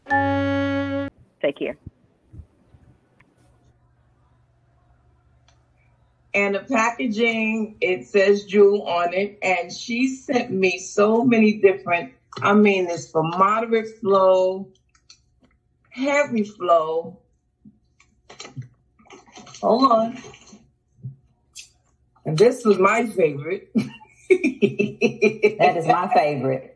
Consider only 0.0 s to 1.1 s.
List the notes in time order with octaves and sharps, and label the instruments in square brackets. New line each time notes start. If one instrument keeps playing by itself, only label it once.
[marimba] G2 G#5 A6 [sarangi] C#4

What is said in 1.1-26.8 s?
Take care. And the packaging it says Jewel on it, and she sent me so many different. I mean, it's for moderate flow, heavy flow. Hold on, and this was my favorite. that is my favorite.